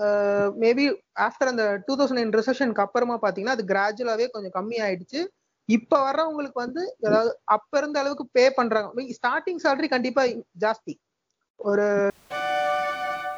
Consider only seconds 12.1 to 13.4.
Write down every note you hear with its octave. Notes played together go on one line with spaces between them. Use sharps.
D5 F#5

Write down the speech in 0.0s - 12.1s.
மேபி ஆஃப்டர் அந்த டூ தௌசண்ட் நைன் ரிசெஷனுக்கு அப்புறமா பாத்தீங்கன்னா அது கிராஜுவலாவே கொஞ்சம் கம்மி ஆயிடுச்சு. இப்ப வர்றவங்களுக்கு வந்து அதாவது அப்ப இருந்த அளவுக்கு பே பண்றாங்க. ஸ்டார்டிங் salary கண்டிப்பா ஜாஸ்தி. ஒரு